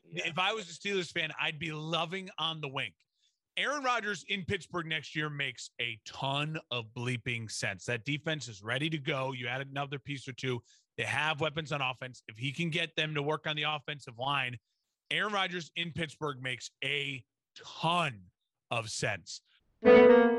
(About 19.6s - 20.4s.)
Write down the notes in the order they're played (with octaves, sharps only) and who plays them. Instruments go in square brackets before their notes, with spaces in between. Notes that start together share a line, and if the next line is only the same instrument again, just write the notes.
[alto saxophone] A3 [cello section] B3
[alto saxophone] A#3